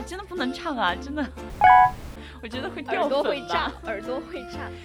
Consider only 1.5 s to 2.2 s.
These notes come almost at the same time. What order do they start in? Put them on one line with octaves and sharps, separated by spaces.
G#5 F#5 G#6 B5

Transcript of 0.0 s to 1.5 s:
真的不能唱啊！真的，